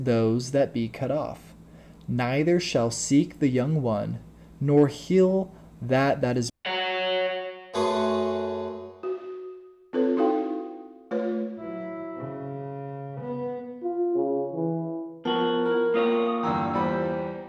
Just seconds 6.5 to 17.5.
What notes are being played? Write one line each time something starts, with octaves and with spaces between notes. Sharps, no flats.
C#5 F#5
F#2 A3 G#4 B4 C6 C#6
F#4
C4 F4 A4 B4 C#5
D#4 E4 F#4 A4 F5 G5
A3 F4 B4 C#5
F#3 E4
C#3
B3
F4
C#3
E3
F3 B3 F#4 A#4 A5
E4 A#4
A#3 F4 C#5 D#6
E2 G2 D3 G5 A#5 E6
E2 G3 C5 B5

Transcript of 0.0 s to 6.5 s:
those that be cut off, neither shall seek the young one, nor heal that that is